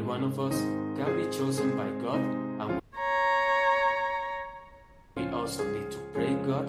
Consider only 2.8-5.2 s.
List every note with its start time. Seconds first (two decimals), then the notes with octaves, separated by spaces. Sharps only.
2.97 C#5 A#5